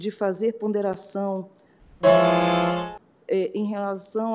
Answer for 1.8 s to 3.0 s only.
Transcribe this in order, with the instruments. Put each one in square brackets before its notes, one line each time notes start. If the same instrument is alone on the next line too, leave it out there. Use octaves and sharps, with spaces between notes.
[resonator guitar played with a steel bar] E3 E4 [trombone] F3 [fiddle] G#3 A4 [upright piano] C#5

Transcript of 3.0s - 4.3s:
é, em relação